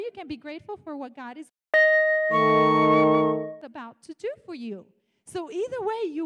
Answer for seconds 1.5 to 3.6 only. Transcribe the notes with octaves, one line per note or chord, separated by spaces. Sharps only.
D#5 A#6
D#3 A3 C#6